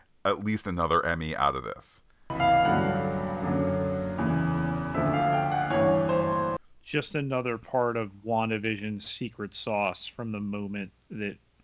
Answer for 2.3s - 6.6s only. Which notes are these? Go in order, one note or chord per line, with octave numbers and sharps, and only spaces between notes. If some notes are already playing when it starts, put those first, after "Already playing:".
Already playing: C#2 C3 E3 B5
F5
G2 D3 F#3 F#5
F#2 D3 F#3
E2 C#3 E3
D2 D3 F3 E5
F5
G5
F#5
G2 E3 C#5
C5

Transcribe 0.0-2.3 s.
at least another Emmy out of this